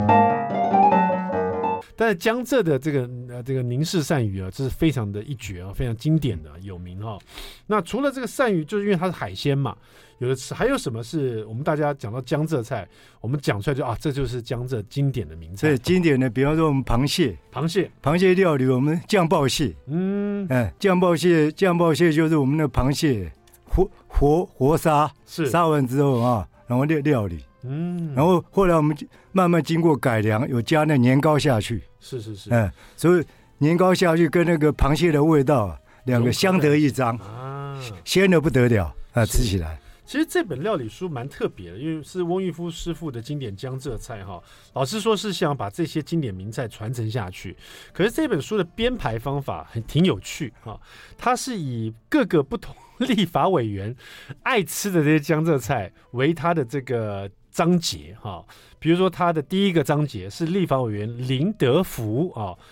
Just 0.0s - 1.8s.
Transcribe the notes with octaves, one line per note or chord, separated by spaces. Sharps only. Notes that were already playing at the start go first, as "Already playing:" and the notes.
Already playing: G#2
A#3 A5
C#3
G3 F5
F#5
G3 G5
G#5
F#3 A5
F#3
F#2
F#2
A5